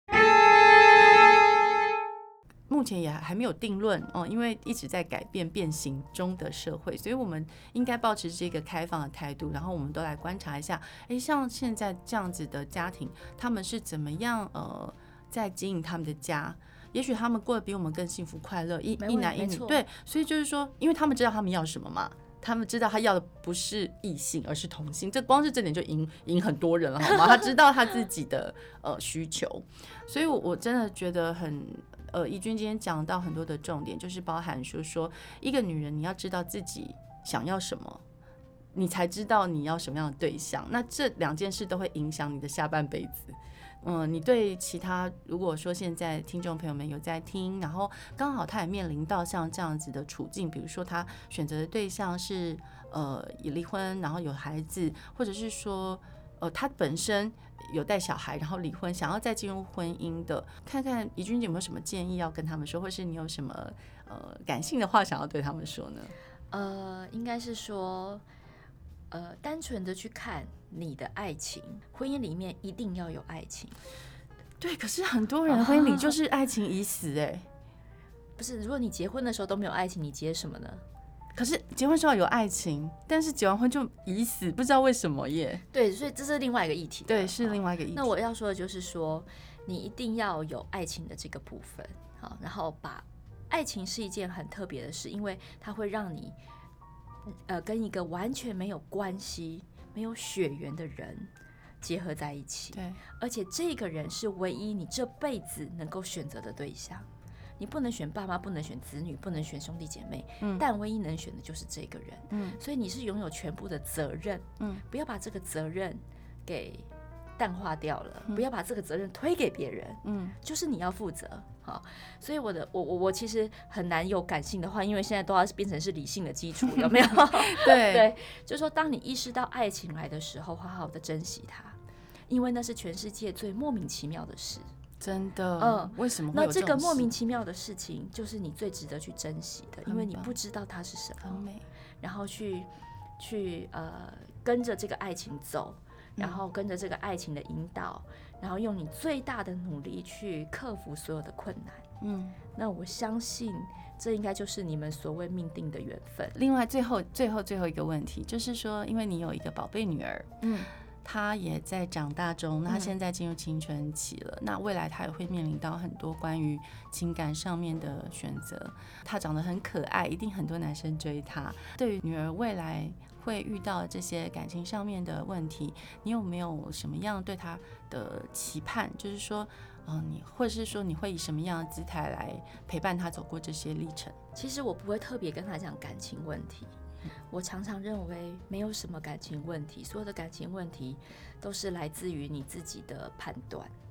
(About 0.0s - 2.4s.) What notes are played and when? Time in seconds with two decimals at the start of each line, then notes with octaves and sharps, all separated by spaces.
0.13 G#4 A4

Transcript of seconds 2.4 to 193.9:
目前也还没有定论哦，因为一直在改变变形中的社会，所以我们应该保持这个开放的态度，然后我们都来观察一下，诶，像现在这样子的家庭，他们是怎么样呃在经营他们的家？也许他们过得比我们更幸福快乐，一一男一女，对，所以就是说，因为他们知道他们要什么嘛。他们知道他要的不是异性，而是同性。这光是这点就赢赢很多人了，好吗？他知道他自己的呃需求，所以我我真的觉得很呃，怡君今天讲到很多的重点，就是包含说说一个女人你要知道自己想要什么，你才知道你要什么样的对象。那这两件事都会影响你的下半辈子。嗯，你对其他如果说现在听众朋友们有在听，然后刚好他也面临到像这样子的处境，比如说他选择的对象是呃已离婚，然后有孩子，或者是说呃他本身有带小孩，然后离婚，想要再进入婚姻的，看看怡君有没有什么建议要跟他们说，或是你有什么呃感性的话想要对他们说呢？呃，应该是说。呃，单纯的去看你的爱情，婚姻里面一定要有爱情。对，可是很多人婚姻里就是爱情已死哎、欸，不是？如果你结婚的时候都没有爱情，你结什么呢？可是结婚时候有爱情，但是结完婚就已死，不知道为什么耶。对，所以这是另外一个议题。对，是另外一个议题。那我要说的就是说，你一定要有爱情的这个部分，好，然后把爱情是一件很特别的事，因为它会让你。呃，跟一个完全没有关系、没有血缘的人结合在一起，对，而且这个人是唯一你这辈子能够选择的对象。你不能选爸妈，不能选子女，不能选兄弟姐妹，嗯，但唯一能选的就是这个人，嗯，所以你是拥有全部的责任，嗯，不要把这个责任给。淡化掉了，不要把这个责任推给别人，嗯，就是你要负责，好，所以我的我我我其实很难有感性的话，因为现在都要变成是理性的基础， 有没有？对。对，就是说当你意识到爱情来的时候，好好的珍惜它，因为那是全世界最莫名其妙的事，真的，嗯，为什么？那这个莫名其妙的事情，就是你最值得去珍惜的，因为你不知道它是什么，然后去去呃跟着这个爱情走。然后跟着这个爱情的引导，然后用你最大的努力去克服所有的困难。嗯，那我相信这应该就是你们所谓命定的缘分。另外，最后最后最后一个问题就是说，因为你有一个宝贝女儿，嗯，她也在长大中，那他现在进入青春期了，嗯，那未来他也会面临到很多关于情感上面的选择。他长得很可爱，一定很多男生追他。对于女儿未来。会遇到这些感情上面的问题，你有没有什么样对他的期盼？就是说，嗯、呃，你或者是说你会以什么样的姿态来陪伴他走过这些历程？其实我不会特别跟他讲感情问题，我常常认为没有什么感情问题，所有的感情问题都是来自于你自己的判断。